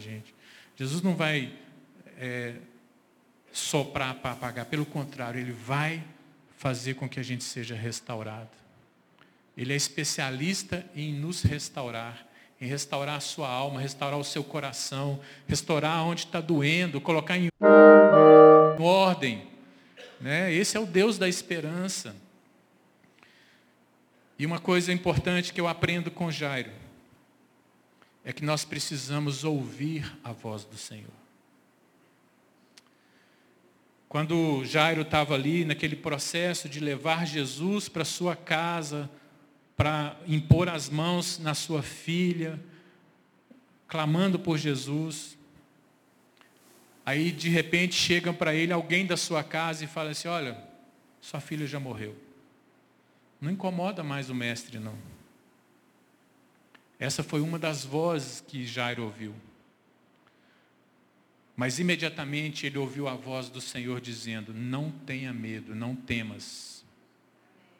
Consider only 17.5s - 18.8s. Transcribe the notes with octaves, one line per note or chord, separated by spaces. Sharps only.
G3 G#3 D#4 A#4
D#3 D5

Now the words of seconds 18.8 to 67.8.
ordem. Né? Esse é o Deus da esperança. E uma coisa importante que eu aprendo com Jairo é que nós precisamos ouvir a voz do Senhor. Quando Jairo estava ali naquele processo de levar Jesus para sua casa, para impor as mãos na sua filha, clamando por Jesus, aí de repente chegam para ele alguém da sua casa e fala assim: Olha, sua filha já morreu. Não incomoda mais o mestre, não. Essa foi uma das vozes que Jairo ouviu. Mas imediatamente ele ouviu a voz do Senhor dizendo: Não tenha medo, não temas.